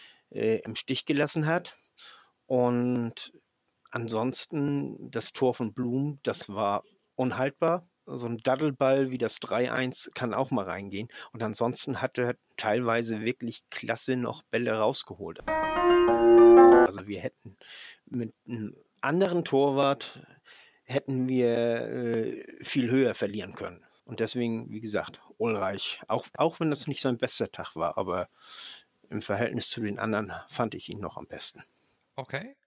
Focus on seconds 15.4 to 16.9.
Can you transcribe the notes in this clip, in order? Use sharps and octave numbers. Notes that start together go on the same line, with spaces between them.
D#4
D#5
F4
F5
A#2
D5
C4
B2